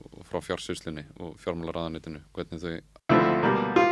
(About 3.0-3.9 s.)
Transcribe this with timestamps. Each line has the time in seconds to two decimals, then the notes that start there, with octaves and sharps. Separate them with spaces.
3.09 D2 D3 F3 A3 C4 E4
3.43 B2 G3 A#3
3.76 F4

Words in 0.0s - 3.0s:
frá fjársýslunni og fjármálaráðanitinu hvernig,